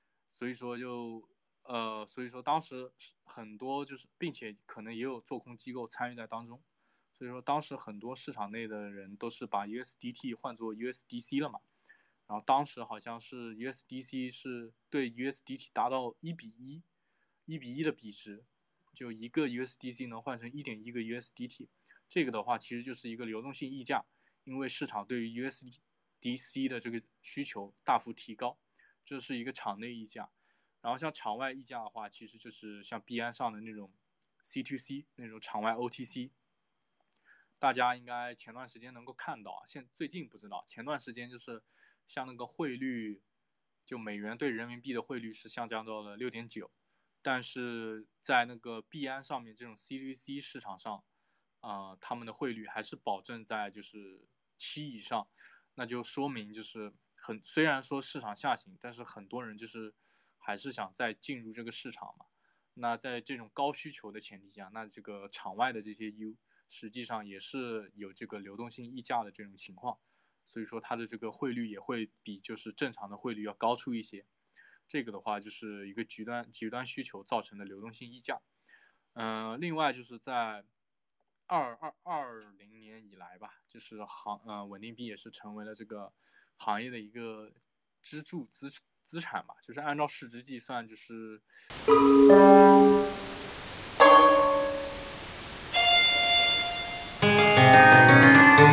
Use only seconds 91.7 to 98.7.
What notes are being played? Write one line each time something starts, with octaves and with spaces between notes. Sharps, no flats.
C#4 G#4 A4 B5 D#6
G3 D5
D4 D#4 C#5 C6
F5
G#3
F5
C3
D#4
B2
C#4
F4
D4
D3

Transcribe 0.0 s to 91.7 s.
所以说就呃，所以说当时很多就是，并且可能也有做空机构参与在当中。所以说，当时很多市场内的人都是把 USDT 换作 USDC 了嘛，然后当时好像是 USDC 是对 USDT 达到一比一，一比一的比值，就一个 USDC 能换成一点一个 USDT，这个的话其实就是一个流动性溢价，因为市场对于 USDC 的这个需求大幅提高，这是一个场内溢价，然后像场外溢价的话，其实就是像币安上的那种 C2C 那种场外 OTC。大家应该前段时间能够看到啊，现最近不知道。前段时间就是像那个汇率，就美元对人民币的汇率是下降到了六点九，但是在那个币安上面这种 CDC 市场上，啊，他们的汇率还是保证在就是七以上，那就说明就是很虽然说市场下行，但是很多人就是还是想再进入这个市场嘛。那在这种高需求的前提下，那这个场外的这些 U。实际上也是有这个流动性溢价的这种情况，所以说它的这个汇率也会比就是正常的汇率要高出一些。这个的话就是一个极端极端需求造成的流动性溢价。嗯，另外就是在二二二零年以来吧，就是行呃稳定币也是成为了这个行业的一个支柱资资产吧，就是按照市值计算，就是